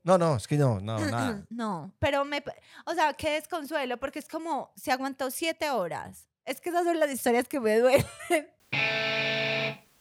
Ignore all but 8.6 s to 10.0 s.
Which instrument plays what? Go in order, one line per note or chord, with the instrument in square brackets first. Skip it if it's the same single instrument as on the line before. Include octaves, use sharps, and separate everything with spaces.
[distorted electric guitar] C#3 A3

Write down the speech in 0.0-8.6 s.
No, no, es que no, no, nada. No, pero me... O sea, qué desconsuelo porque es como, se aguantó siete horas. Es que esas son las historias que me duelen.